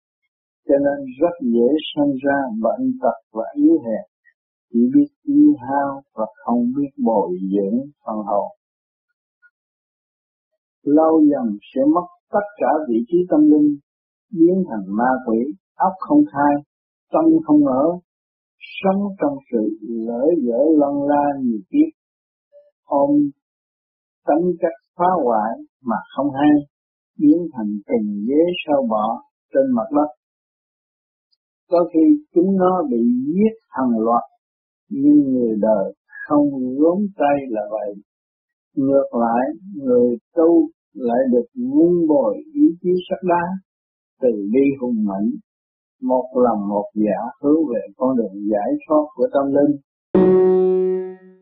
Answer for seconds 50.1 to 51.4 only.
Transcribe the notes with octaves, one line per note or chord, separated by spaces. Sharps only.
F#3